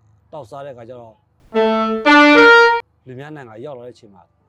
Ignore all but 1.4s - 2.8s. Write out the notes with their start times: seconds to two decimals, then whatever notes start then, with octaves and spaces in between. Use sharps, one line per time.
1.54 A3
2.05 D4
2.35 A#4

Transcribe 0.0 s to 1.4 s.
တောက်စားတဲ့ခါကျတော့